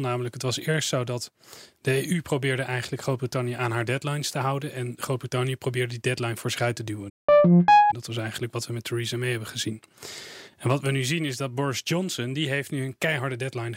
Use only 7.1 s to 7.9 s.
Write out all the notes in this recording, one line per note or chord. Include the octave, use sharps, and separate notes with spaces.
D5
F3
G#5